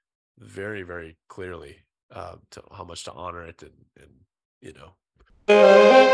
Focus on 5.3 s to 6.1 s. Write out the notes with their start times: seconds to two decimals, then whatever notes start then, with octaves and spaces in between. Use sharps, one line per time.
5.49 G#3 C5
5.63 G3
5.77 G#3
5.91 C4